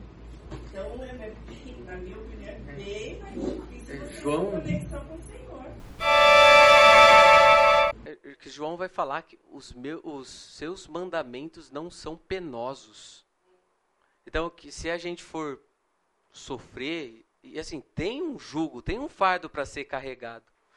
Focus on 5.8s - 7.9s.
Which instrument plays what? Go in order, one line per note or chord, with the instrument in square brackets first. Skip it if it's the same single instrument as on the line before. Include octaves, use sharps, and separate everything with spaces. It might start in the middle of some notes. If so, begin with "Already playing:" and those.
[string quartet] C#5 D5 E5 A5 D6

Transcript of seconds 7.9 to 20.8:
É, é, que João vai falar que os, meus, os seus mandamentos não são penosos. Então, que se a gente for sofrer, e assim, tem um jugo, tem um fardo para ser carregado.